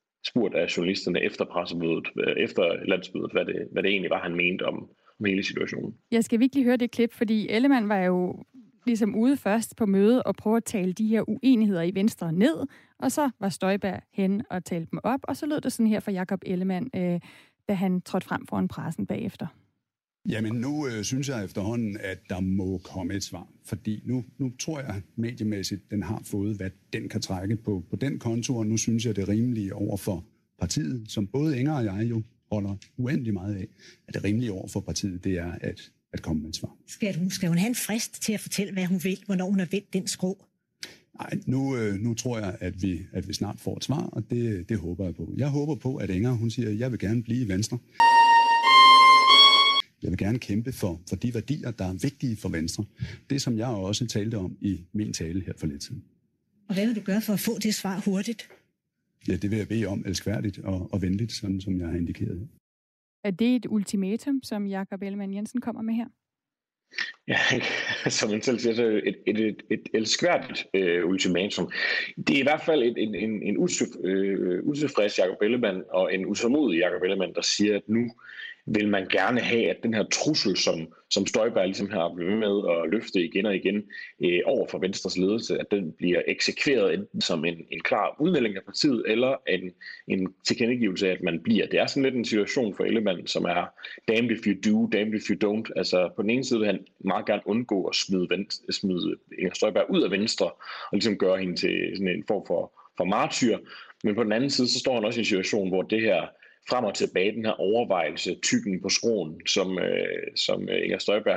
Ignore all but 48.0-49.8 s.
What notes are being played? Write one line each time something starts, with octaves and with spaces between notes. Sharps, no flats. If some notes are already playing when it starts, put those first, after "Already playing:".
Already playing: A#5
C6
C#6